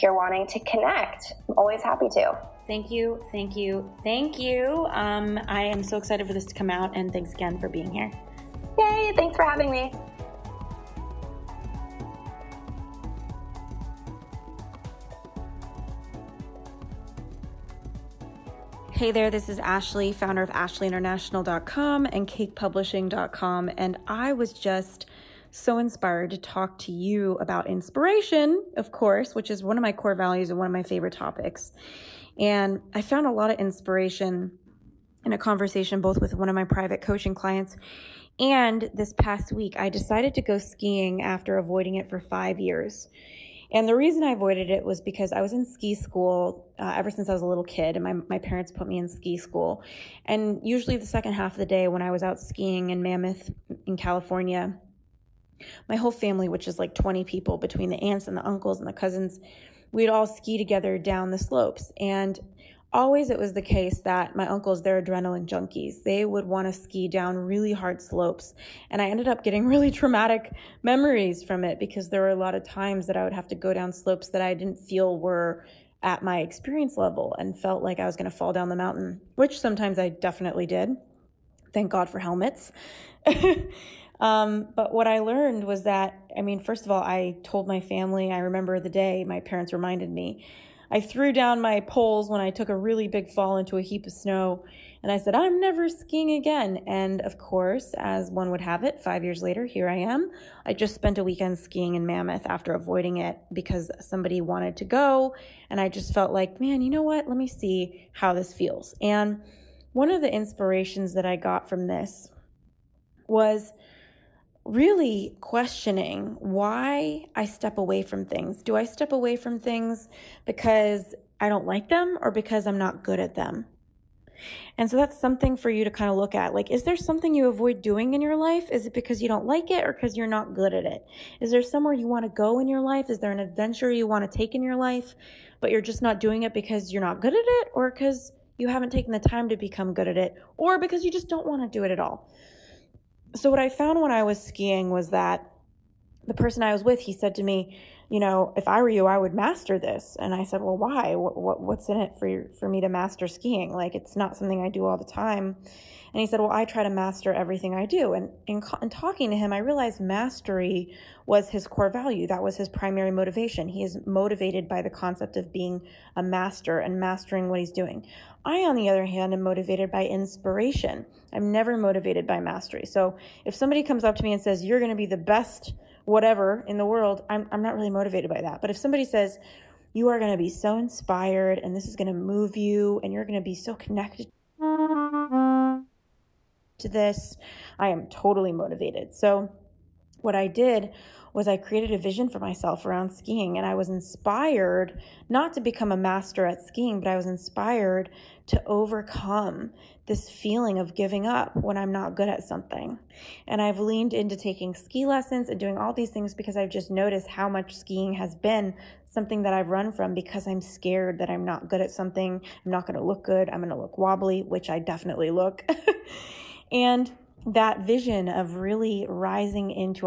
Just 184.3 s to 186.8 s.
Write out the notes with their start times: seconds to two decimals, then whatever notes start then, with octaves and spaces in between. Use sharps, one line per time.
184.61 D#4
184.77 D#4
184.88 D#4
184.94 D4
185.12 D4
185.29 C4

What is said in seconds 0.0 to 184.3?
you're wanting to connect. I'm always happy to. Thank you, thank you, thank you. Um, I am so excited for this to come out, and thanks again for being here. Yay! Thanks for having me. Hey there, this is Ashley, founder of AshleyInternational.com and CakePublishing.com, and I was just so inspired to talk to you about inspiration, of course, which is one of my core values and one of my favorite topics. And I found a lot of inspiration in a conversation both with one of my private coaching clients and this past week. I decided to go skiing after avoiding it for five years. And the reason I avoided it was because I was in ski school uh, ever since I was a little kid, and my, my parents put me in ski school. And usually, the second half of the day when I was out skiing in Mammoth in California, my whole family, which is like 20 people between the aunts and the uncles and the cousins, we'd all ski together down the slopes. And always it was the case that my uncles, they're adrenaline junkies. They would want to ski down really hard slopes. And I ended up getting really traumatic memories from it because there were a lot of times that I would have to go down slopes that I didn't feel were at my experience level and felt like I was going to fall down the mountain, which sometimes I definitely did. Thank God for helmets. Um, but what I learned was that, I mean, first of all, I told my family, I remember the day my parents reminded me. I threw down my poles when I took a really big fall into a heap of snow, and I said, I'm never skiing again. And of course, as one would have it, five years later, here I am. I just spent a weekend skiing in Mammoth after avoiding it because somebody wanted to go, and I just felt like, man, you know what? Let me see how this feels. And one of the inspirations that I got from this was really questioning why I step away from things. Do I step away from things because I don't like them or because I'm not good at them? And so that's something for you to kind of look at. Like, is there something you avoid doing in your life? Is it because you don't like it or because you're not good at it? Is there somewhere you want to go in your life? Is there an adventure you want to take in your life, but you're just not doing it because you're not good at it or because you haven't taken the time to become good at it or because you just don't want to do it at all? So, what I found when I was skiing was that the person I was with, he said to me, you know, if I were you, I would master this. And I said, well, why? What, what, what's in it for, for me to master skiing? Like, it's not something I do all the time. And he said, well, I try to master everything I do. And in, in talking to him, I realized mastery was his core value. That was his primary motivation. He is motivated by the concept of being a master and mastering what he's doing. I, on the other hand, am motivated by inspiration. I'm never motivated by mastery. So if somebody comes up to me and says, you're going to be the best whatever in the world, I'm, I'm not really motivated by that. But if somebody says, you are going to be so inspired and this is going to move you and you're going to be so connected